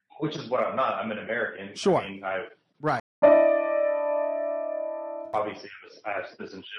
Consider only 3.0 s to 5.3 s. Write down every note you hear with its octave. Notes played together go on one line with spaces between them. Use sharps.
D4 E4 D5 D#5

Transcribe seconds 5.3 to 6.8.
obviously was, I have citizenship.